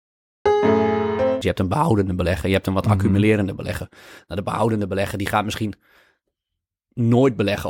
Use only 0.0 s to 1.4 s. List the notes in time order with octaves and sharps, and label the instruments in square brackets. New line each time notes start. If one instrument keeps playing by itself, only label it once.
[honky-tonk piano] G#4
[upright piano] F#2 A2
[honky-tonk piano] C4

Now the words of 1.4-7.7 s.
Je hebt een behoudende belegger. Je hebt een wat Mhm. accumulerende belegger. Nou, de behoudende belegger die gaat misschien nooit beleggen.